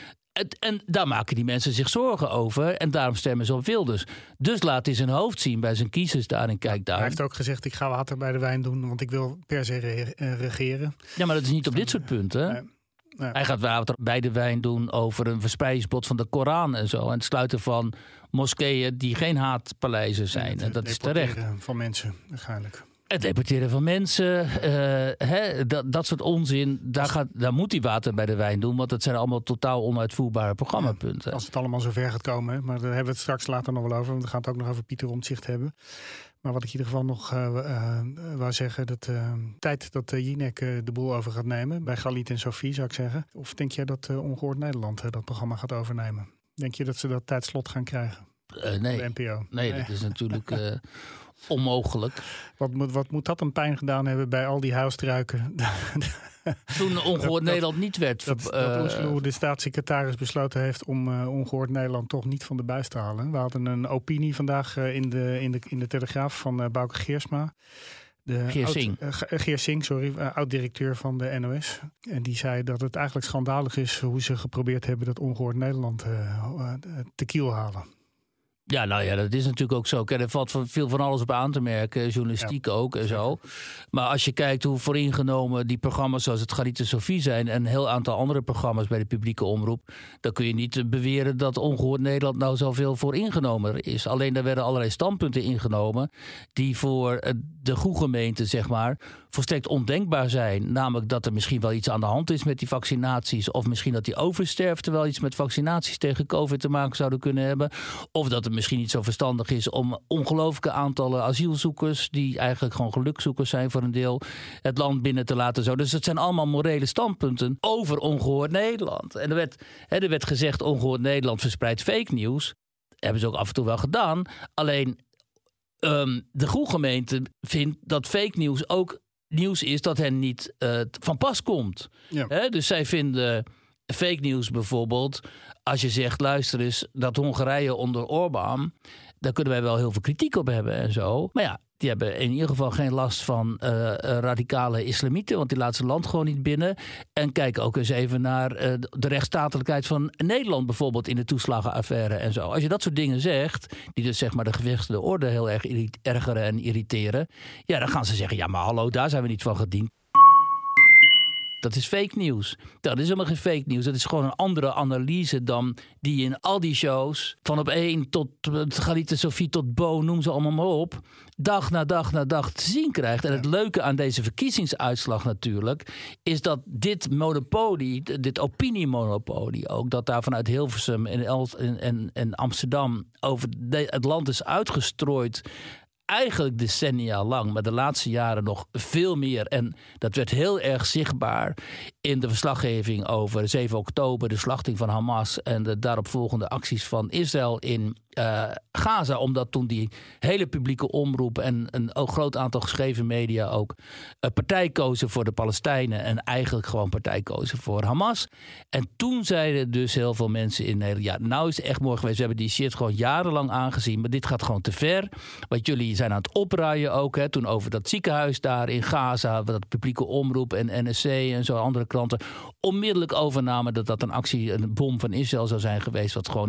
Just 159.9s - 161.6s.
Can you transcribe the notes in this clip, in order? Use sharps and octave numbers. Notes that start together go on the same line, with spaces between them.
C#6
C7
F#7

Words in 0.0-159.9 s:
Het- En daar maken die mensen zich zorgen over. En daarom stemmen ze op Wilders. Dus laat hij zijn hoofd zien bij zijn kiezers daar in Kijkduin. Hij heeft ook gezegd: ik ga water bij de wijn doen, want ik wil per se re- eh, regeren. Ja, maar dat is niet op dit soort punten. Nee. Nee. Hij gaat water bij de wijn doen over een verspreidingsbod van de Koran en zo. En het sluiten van moskeeën die geen haatpaleizen zijn. En dat is terecht. Van mensen, waarschijnlijk. Het deporteren van mensen, eh, hè, dat, dat soort onzin. Daar, gaat, daar moet hij water bij de wijn doen. Want dat zijn allemaal totaal onuitvoerbare programmapunten. Als het allemaal zover gaat komen. Maar daar hebben we het straks later nog wel over. Want we gaan het ook nog over Pieter Omtzigt hebben. Maar wat ik in ieder geval nog eh, wou zeggen. Dat tijd dat uh, Jinek de boel over gaat nemen. Bij Galit en Sofie zou ik zeggen. Of denk jij dat uh, Ongehoord Nederland dat programma gaat overnemen? Denk je dat ze dat tijdslot gaan krijgen? Nee. De NPO. nee, dat is natuurlijk onmogelijk. Wat moet, wat moet dat een pijn gedaan hebben bij al die huisstruiken? Toen Ongehoord Nederland niet werd... Dat, eh, de staatssecretaris, besloten heeft om uh, Ongehoord Nederland toch niet van de buis te halen. We hadden een opinie vandaag uh, in, de, in, de, in de Telegraaf van Bouke Geersma. De Geersing. Oud, Geersing, sorry, oud-directeur van de NOS. En die zei dat het eigenlijk schandalig is hoe ze geprobeerd hebben dat Ongehoord Nederland te kiel halen. Ja, nou ja, dat is natuurlijk ook zo. Kijk, er valt veel van alles op aan te merken. Journalistiek ja. ook en zo. Maar als je kijkt hoe vooringenomen die programma's zoals het Garite Sofie zijn... en een heel aantal andere programma's bij de publieke omroep... dan kun je niet beweren dat Ongehoord Nederland nou zoveel vooringenomen is. Alleen daar werden allerlei standpunten ingenomen... die voor de goede gemeente, zeg maar, volstrekt ondenkbaar zijn. Namelijk dat er misschien wel iets aan de hand is met die vaccinaties... of misschien dat die oversterfte wel iets met vaccinaties tegen COVID te maken zouden kunnen hebben... of dat het misschien niet zo verstandig is om ongelooflijke aantallen asielzoekers, die eigenlijk gewoon gelukzoekers zijn voor een deel, het land binnen te laten. Zo. Dus het zijn allemaal morele standpunten over ongehoord Nederland. En er werd, hè, er werd gezegd, ongehoord Nederland verspreidt fake nieuws. Dat hebben ze ook af en toe wel gedaan. Alleen um, de goede gemeente vindt dat fake nieuws ook nieuws is dat hen niet uh, van pas komt. Ja. Dus zij vinden fake nieuws bijvoorbeeld. Als je zegt, luister eens, dat Hongarije onder Orbán... daar kunnen wij wel heel veel kritiek op hebben en zo. Maar ja, die hebben in ieder geval geen last van uh, radicale islamieten... want die laten zijn land gewoon niet binnen. En kijk ook eens even naar uh, de rechtsstatelijkheid van Nederland... bijvoorbeeld in de toeslagenaffaire en zo. Als je dat soort dingen zegt, die dus zeg maar de gevestigde orde... heel erg ergeren en irriteren... ja, dan gaan ze zeggen, ja, maar hallo, daar zijn we niet van gediend.